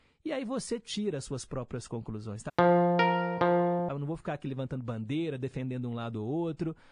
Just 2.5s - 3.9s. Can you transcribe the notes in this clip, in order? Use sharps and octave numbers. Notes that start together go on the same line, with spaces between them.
F3
A#4
F3